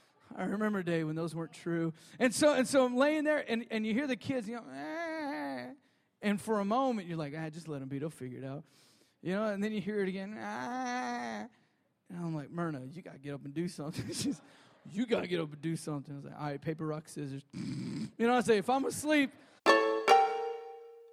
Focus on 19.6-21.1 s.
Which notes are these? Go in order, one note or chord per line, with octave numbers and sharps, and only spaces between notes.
E4 A4 C#5
A4 A#4 G5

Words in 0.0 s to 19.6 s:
I remember a day when those weren't true. And so and so I'm laying there and, and you hear the kids, you know, ah, and for a moment you're like, ah, just let them be, they'll figure it out. You know, and then you hear it again, ah. And I'm like, Myrna, you gotta get up and do something. She's you gotta get up and do something. I was like, all right, paper, rock, scissors. you know, I say, if I'm asleep,